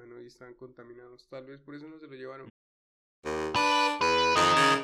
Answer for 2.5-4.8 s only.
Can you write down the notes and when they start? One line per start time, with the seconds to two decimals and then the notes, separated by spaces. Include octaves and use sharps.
3.25 D#2
3.56 D4 B4
4.01 E2 B4
4.36 F2 A#4 D#5
4.56 C#3